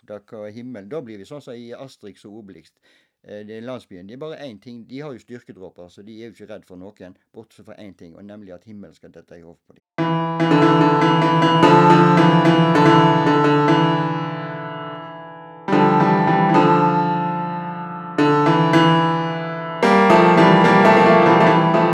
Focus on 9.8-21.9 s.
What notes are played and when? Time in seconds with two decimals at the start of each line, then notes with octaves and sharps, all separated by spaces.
9.98 E3
10.40 E3
10.51 D3
10.62 E3
10.81 D3
11.01 E3
11.22 E3
11.42 E3
11.63 D3 F3
11.90 D3 F3
12.17 E3
12.45 E3
12.75 D3
12.85 E3
13.26 D3
13.44 D3
13.68 E3
15.68 G3
15.72 D3 F3
16.00 E3 G3
16.27 E3 G3
16.49 E3
16.54 D3 F3
18.18 D3
18.46 E3
18.73 E3
19.83 G3 A#3
20.10 F3 A3
20.37 E3 G3
20.64 G3 A#3
20.85 F3 A3
20.97 A#3
21.06 F3 A3
21.22 F3
21.26 E3 G3
21.40 A3
21.47 E3 G3
21.74 F3 A3